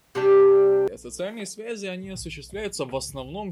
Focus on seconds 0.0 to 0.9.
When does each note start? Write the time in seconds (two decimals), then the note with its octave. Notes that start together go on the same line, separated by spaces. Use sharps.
0.15 C3 G3 D4 G4